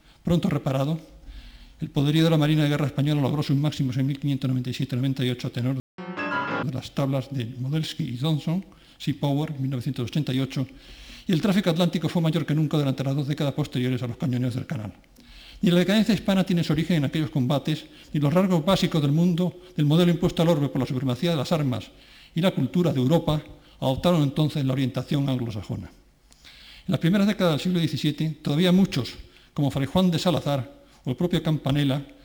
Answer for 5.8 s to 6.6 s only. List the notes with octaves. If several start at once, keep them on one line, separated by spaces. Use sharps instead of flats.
F3 F#3
G#2 D4 D#6 G#6 E7
A1 C#3 C#4 B5 C6 F6
A2 D#3 F3 C4 D4 G#4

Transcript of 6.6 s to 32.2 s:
de las tablas de Modelsky y Johnson, Sea Power, 1988, y el tráfico atlántico fue mayor que nunca durante las dos décadas posteriores a los cañoneos del canal. Ni la decadencia hispana tiene su origen en aquellos combates, ni los rasgos básicos del mundo, del modelo impuesto al orbe por la supremacía de las armas y la cultura de Europa, adoptaron entonces la orientación anglosajona. En las primeras décadas del siglo XVII, todavía muchos, como Fray Juan de Salazar o el propio Campanella,